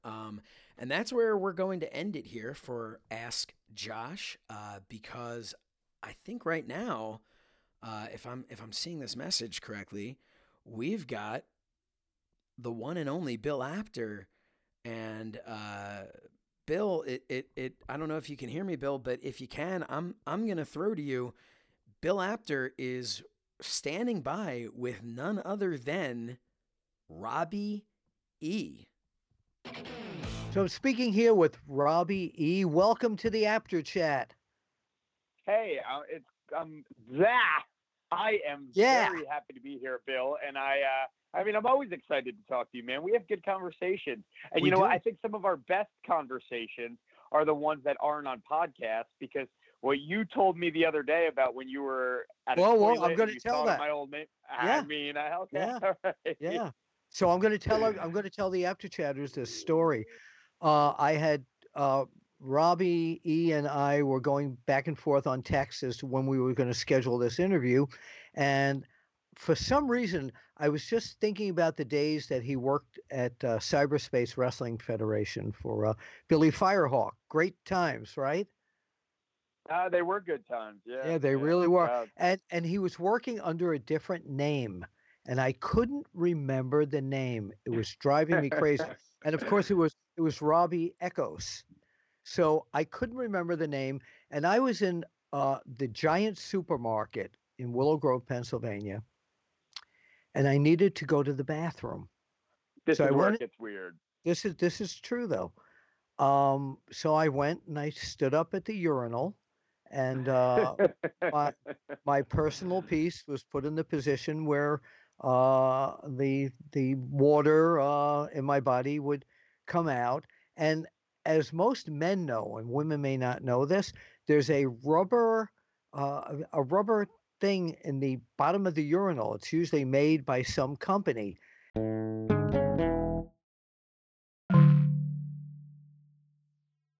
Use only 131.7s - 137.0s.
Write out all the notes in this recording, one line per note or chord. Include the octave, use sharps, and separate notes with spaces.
A2
G#2 D3 G#3
G1 C#3 C#4
E1 A#1 E3
D3 F#3